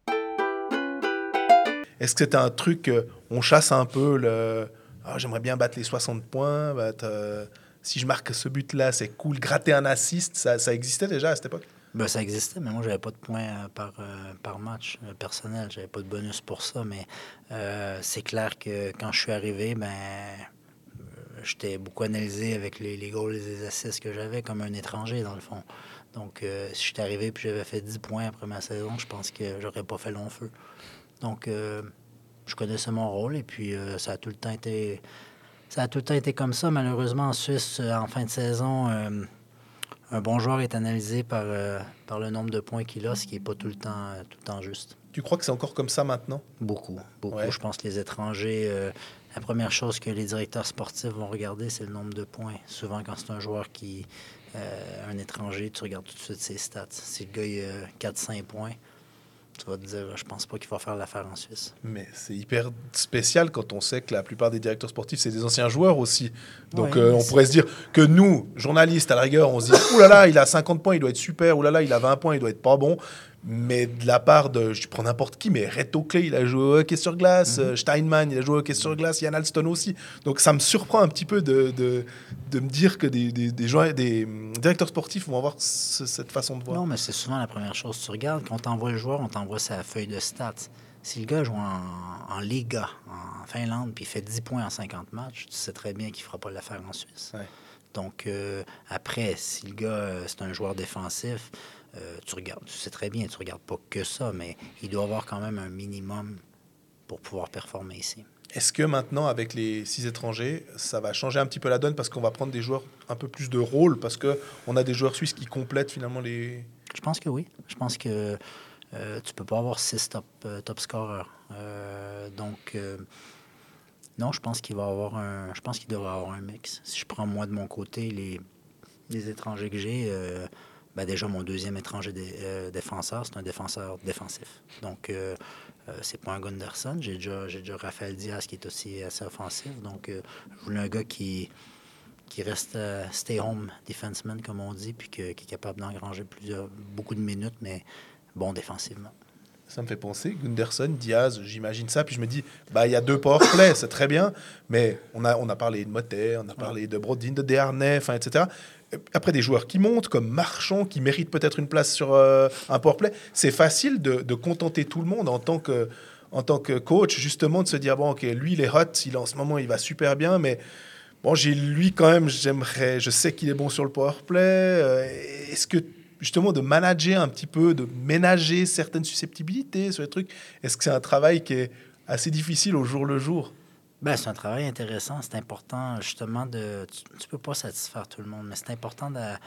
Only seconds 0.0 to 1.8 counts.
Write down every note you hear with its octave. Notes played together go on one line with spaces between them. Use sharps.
E4 A4 G5
E4 G4 B4
C#4 F4 G#4 B4
E4 G4 B4
E4 G4 B4 F#5
F5
D4 G4 B4 D5